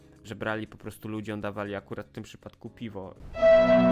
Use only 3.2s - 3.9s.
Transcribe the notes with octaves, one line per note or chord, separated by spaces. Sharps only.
B2 F#3 B3 E5